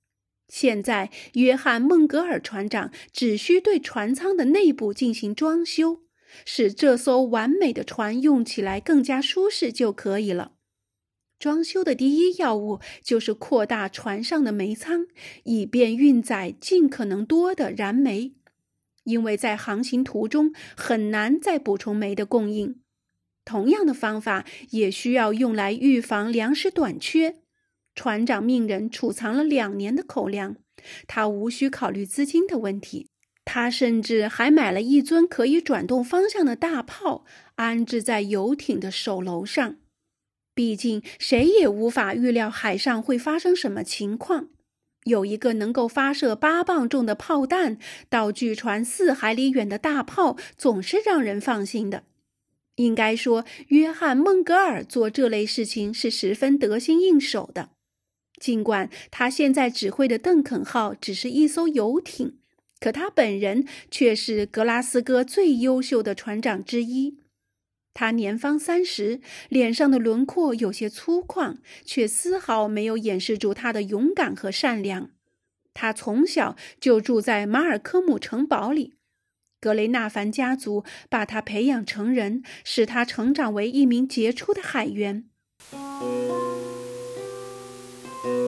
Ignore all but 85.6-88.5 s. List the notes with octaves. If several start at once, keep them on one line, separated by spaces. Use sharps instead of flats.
C#4
B2
F4
G4
C5
B2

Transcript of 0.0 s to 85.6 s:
现在，约翰·孟格尔船长只需对船舱的内部进行装修，使这艘完美的船用起来更加舒适就可以了。装修的第一要务就是扩大船上的煤舱，以便运载尽可能多的燃煤，因为在航行途中很难再补充煤的供应。同样的方法也需要用来预防粮食短缺。船长命人储藏了两年的口粮，他无需考虑资金的问题。他甚至还买了一尊可以转动方向的大炮，安置在游艇的首楼上。毕竟，谁也无法预料海上会发生什么情况。有一个能够发射八磅重的炮弹到距船四海里远的大炮，总是让人放心的。应该说，约翰·孟格尔做这类事情是十分得心应手的。尽管他现在指挥的邓肯号只是一艘游艇，可他本人却是格拉斯哥最优秀的船长之一。他年方三十，脸上的轮廓有些粗犷，却丝毫没有掩饰住他的勇敢和善良。他从小就住在马尔科姆城堡里，格雷纳凡家族把他培养成人，使他成长为一名杰出的海员。